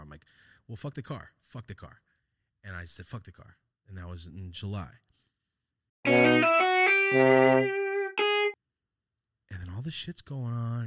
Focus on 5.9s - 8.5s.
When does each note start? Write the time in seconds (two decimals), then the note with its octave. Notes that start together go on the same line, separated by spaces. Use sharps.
6.07 B2 C#4
6.24 D#4
6.42 E4
6.60 F#4
6.86 G4
7.13 C3
8.19 G#4